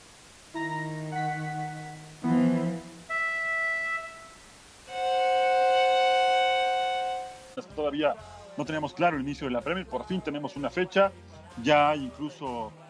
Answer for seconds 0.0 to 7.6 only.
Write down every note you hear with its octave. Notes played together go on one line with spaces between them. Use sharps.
D#3 E4 A#5 A#6
F#5 B6
E3 F3 B3
E5
C5 F#5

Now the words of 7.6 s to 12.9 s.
las que todavía no teníamos claro el inicio de la Premier. Por fin tenemos una fecha, ya hay incluso